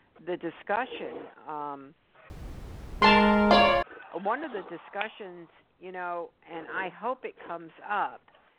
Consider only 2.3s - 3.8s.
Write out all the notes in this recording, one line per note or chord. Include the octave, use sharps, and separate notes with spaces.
G#3 A#4 A5 C6
F4 C#5 D5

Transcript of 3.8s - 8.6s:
one of the discussions, you know, and I hope it comes up